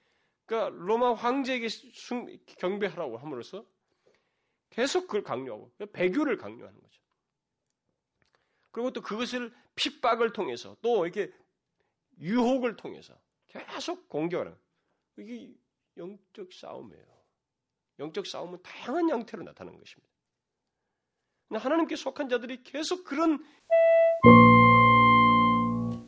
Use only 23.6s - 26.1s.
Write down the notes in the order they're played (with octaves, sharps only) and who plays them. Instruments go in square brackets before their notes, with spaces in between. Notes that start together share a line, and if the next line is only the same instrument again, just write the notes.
[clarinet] E5
[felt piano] A#1 B4 C#6 [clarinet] C6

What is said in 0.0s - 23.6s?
그러니까 로마 황제에게 경배하라고 함으로써 계속 그걸 강요하고 배교를 강요하는 거죠. 그리고 또 그것을 핍박을 통해서 또 이렇게 유혹을 통해서 계속 공격하는 이게 영적 싸움이에요. 영적 싸움은 다양한 형태로 나타나는 것입니다. 하나님께 속한 자들이 계속 그런